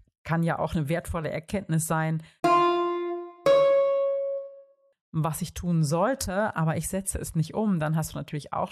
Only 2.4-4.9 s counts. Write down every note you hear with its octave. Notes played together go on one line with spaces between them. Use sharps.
F4
C#5